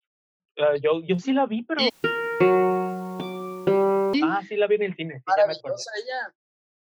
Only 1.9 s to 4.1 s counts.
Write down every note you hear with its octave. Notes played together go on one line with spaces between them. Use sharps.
A#4
F#3
D6
G3